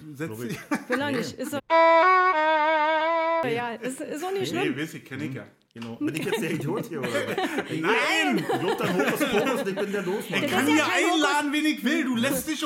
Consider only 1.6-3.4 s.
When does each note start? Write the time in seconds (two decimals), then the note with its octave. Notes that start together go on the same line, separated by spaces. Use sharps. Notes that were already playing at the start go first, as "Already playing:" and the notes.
1.70 E4
2.03 F#4
2.35 D#4
3.00 E4